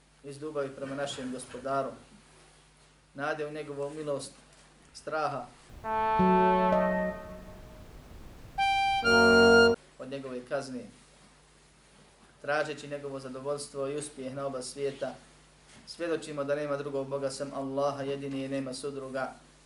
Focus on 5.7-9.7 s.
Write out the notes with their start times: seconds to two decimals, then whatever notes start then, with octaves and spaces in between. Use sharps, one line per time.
5.86 A3
6.19 F#3
6.72 D#5
8.58 G5
9.04 F#2 A#3 F6